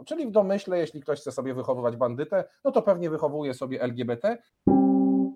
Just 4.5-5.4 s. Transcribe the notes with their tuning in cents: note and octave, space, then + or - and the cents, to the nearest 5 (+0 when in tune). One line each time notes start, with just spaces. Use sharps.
G3 +0 C4 +35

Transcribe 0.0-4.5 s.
Czyli w domyśle, jeśli ktoś chce sobie wychowywać bandytę, no to pewnie wychowuje sobie LGBT,